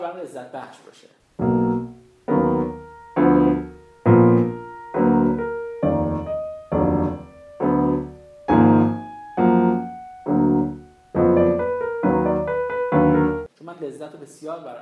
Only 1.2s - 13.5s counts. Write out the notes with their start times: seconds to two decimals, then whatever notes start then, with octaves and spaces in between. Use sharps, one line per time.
1.39 B1 B2 A#3
2.28 D#2 D#3 F#3 B3 A#4
3.16 D2 D3 F3 B3
4.05 A#1 A#2 F3 B3 A#4
4.94 D2 D3 F#3 A#3 B4
5.38 A#4
5.83 F1 D#2 D#3 D5
6.26 D#5
6.72 F1 D#2 D3 F#3 D5
7.60 D2 D3 F#3 B3
8.48 G#1 G#2 F3 A#3 G#5
9.37 F#2 F3 A#3 F#5
10.26 D2 D3 F#3 A#3
11.14 F#1 F2 F3 B3 D#5
11.37 D5
11.59 B4
11.81 A#4
12.03 D#2 D#3 F#3 B4
12.26 D5
12.47 B4
12.70 B4
12.92 D#2 D3 F#3 B4
13.14 A#4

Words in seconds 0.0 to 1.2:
برام لذت بخش باشه